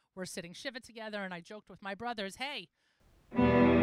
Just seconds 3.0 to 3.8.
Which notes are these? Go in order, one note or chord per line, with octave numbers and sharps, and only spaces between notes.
E2 B2 G3 B3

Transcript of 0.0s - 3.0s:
were sitting Shiva together. And I joked with my brothers, hey,